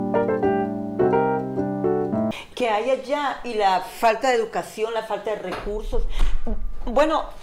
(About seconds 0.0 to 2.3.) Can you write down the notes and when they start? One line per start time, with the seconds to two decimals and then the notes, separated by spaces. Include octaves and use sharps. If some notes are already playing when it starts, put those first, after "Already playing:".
Already playing: A#2 G3 D4
0.14 A#4 D5
0.28 A4 C5
0.43 A2 G3 D4 G4
0.99 C3 G3 C4 D#4 F#4 A4
1.13 G4 A#4
1.55 C3 G3 D4
1.84 F#4 A4
2.12 A2 A3 D#4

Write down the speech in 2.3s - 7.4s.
que hay allá y la falta de educación, la falta de recursos. Bueno,